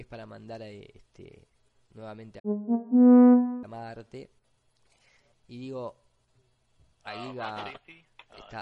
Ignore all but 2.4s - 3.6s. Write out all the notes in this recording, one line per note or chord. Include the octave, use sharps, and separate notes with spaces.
G#3
A#3
B3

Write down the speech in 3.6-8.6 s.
a Marte. Y digo, ahí va está